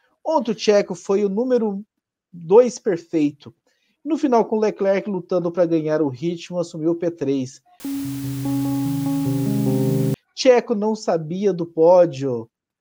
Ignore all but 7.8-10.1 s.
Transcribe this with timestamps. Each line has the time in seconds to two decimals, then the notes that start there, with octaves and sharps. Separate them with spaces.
7.85 C#4
8.05 C3
8.24 C3
8.45 C#4
8.65 C#4
8.85 D#3
9.06 C#4
9.25 C3
9.46 G#3
9.66 C3
9.87 D#3